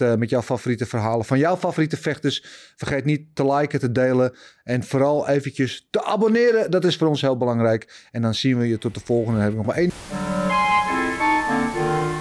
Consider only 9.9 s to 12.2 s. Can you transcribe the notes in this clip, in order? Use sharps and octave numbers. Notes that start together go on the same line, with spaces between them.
D3 F#3 G3
G#5 C6
G#3 C4 E4 F4 A4
D#4 A5 C#6
D3 A#3 C4
D3 D#3 F4